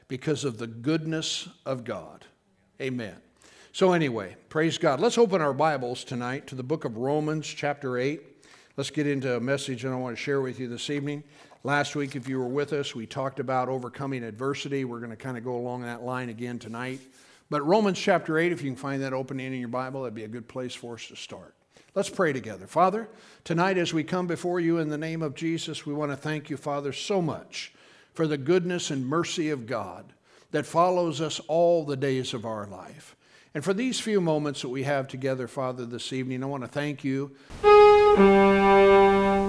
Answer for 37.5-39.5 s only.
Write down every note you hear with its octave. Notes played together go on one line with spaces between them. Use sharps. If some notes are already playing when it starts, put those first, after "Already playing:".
G#4
G3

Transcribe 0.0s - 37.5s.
because of the goodness of God. Amen. So, anyway, praise God. Let's open our Bibles tonight to the book of Romans, chapter 8. Let's get into a message that I want to share with you this evening. Last week, if you were with us, we talked about overcoming adversity. We're going to kind of go along that line again tonight. But Romans chapter 8, if you can find that opening in your Bible, that'd be a good place for us to start. Let's pray together. Father, tonight as we come before you in the name of Jesus, we want to thank you, Father, so much for the goodness and mercy of God that follows us all the days of our life. And for these few moments that we have together, Father, this evening, I want to thank you